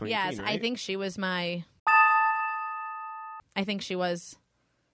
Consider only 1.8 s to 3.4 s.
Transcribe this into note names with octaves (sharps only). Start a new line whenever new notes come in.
A5 D#6 A6 E7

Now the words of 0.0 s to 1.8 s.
2018, Yes, I right? think she was my.